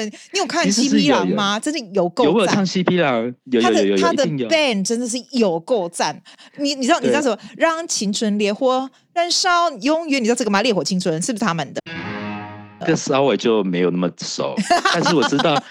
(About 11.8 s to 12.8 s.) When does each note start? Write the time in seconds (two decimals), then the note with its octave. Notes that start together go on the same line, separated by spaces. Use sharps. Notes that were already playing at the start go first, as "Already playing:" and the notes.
11.87 E3
11.95 F2
12.04 G#2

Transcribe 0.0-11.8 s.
你有看七匹狼吗？真的有够赞。唱 CP 啦，有有有有，他的 band 真的是有够赞。你你知道你知道什么？让青春烈火燃烧永远，你知道这个吗？烈火青春是不是他们的？